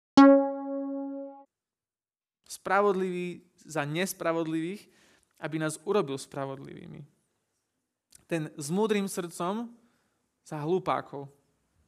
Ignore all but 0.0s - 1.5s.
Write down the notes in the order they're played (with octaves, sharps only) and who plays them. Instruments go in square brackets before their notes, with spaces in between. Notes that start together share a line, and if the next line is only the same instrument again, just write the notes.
[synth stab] C#4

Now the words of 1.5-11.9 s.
Spravodlivý za nespravodlivých, aby nás urobil spravodlivými. Ten s múdrym srdcom za hlupákov,